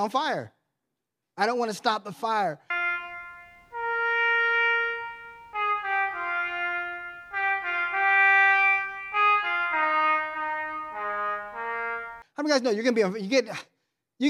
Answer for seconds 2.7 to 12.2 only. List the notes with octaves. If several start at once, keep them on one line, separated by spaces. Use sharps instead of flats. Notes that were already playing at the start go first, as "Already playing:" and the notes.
Already playing: F4
A#4
G#4
G4
F4
G4
F4
G4
G#4
F4
D#4
D#4
G#3
A#3